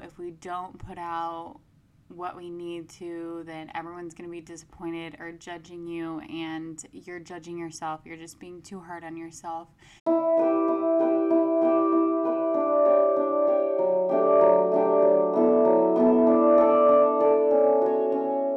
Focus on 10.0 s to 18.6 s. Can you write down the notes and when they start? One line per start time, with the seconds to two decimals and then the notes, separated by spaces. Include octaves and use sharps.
10.06 E4
10.37 G4 B4 E5
10.68 E4
10.99 G4 B4 E5
11.30 E4
11.62 G4 B4 E5
11.92 E4
12.23 G4 B4 E5
12.54 D4
12.85 G4 C#5
13.16 D4
13.47 G4 C#5
13.79 F#3
14.09 A3 D4 G4
14.41 F#3
14.72 A3 D4 G4
15.02 F#3
15.33 B3 E4 A4
15.65 F#3
15.96 B3 E4 A4
16.27 D4
16.58 A4 D5
16.89 D4
17.20 A4 D5
17.51 C#4
17.82 F#4 C#5
18.12 C#4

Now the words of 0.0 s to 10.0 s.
If we don't put out what we need to, then everyone's going to be disappointed or judging you, and you're judging yourself. You're just being too hard on yourself.